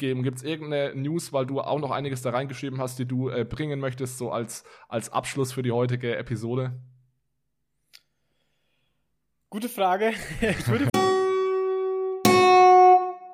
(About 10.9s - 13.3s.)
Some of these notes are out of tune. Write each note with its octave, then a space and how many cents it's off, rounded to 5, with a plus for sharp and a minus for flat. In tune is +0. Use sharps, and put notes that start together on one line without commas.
F#4 +40
F#4 -15